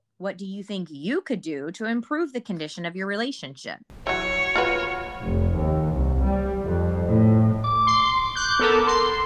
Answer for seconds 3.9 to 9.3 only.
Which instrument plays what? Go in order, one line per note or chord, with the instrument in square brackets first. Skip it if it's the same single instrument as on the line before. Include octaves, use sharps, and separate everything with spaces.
[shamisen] E3 F#3 [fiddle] C#5
[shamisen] F4 F#4 B4
[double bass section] F1
D#2
C2
G3
F2
A2
[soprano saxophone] D6
[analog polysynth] C6
F#6 G6
B3 A4 A#4
C6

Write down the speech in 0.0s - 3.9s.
What do you think you could do to improve the condition of your relationship?